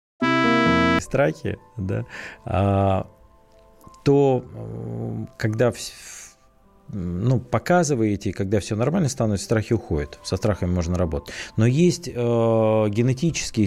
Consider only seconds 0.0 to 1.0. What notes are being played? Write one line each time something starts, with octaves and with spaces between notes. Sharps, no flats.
C3 E4
A#3
F2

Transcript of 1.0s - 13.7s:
страхи, да, а, то когда ну, показываете, и когда все нормально становится, страхи уходят. Со страхами можно работать. Но есть э, генетические